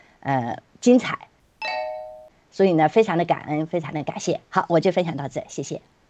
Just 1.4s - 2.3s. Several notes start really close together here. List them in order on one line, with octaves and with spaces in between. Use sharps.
A5 D#5 F#5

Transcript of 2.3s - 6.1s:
所以呢，非常的感恩，非常的感谢。好，我就分享到这，谢谢。